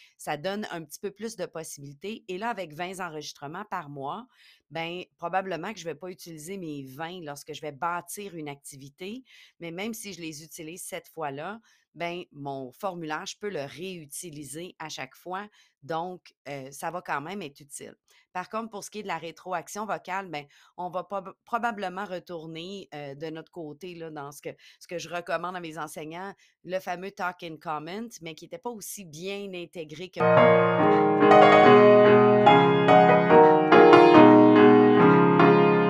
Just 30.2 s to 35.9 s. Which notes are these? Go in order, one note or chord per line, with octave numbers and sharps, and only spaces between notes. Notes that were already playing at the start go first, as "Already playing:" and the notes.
Already playing: A#2 F3 A#3 D#5 F#5
A#2 F3 A#3 C#5 F5
D#3 G#3
D#3 G#3
D#5 F#5
C#5 F5
D#5 F#5
B2 G#3
B2 G#3
C#3 F3 G#3 F5 G#5
C#3 F3 G#3 D#5 F#5
B4 D#5
D#3 F#3 A#3 F#4 A#4
D#3 F#3 A#3 F4 G#4
F4
B2 G#3 D#4
B2 G#3
C#3 F3 G#3
C#3 F3 G#3 F4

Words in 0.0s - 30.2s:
Ça donne un petit peu plus de possibilités. Et là, avec 20 enregistrements par mois, ben probablement que je ne vais pas utiliser mes 20 lorsque je vais bâtir une activité, mais même si je les utilise cette fois-là, ben mon formulaire, je peux le réutiliser à chaque fois. Donc, euh, ça va quand même être utile. Par contre, pour ce qui est de la rétroaction vocale, ben, on va probablement retourner euh, de notre côté là, dans ce que, ce que je recommande à mes enseignants, le fameux talk and comment, mais qui n'était pas aussi bien intégré que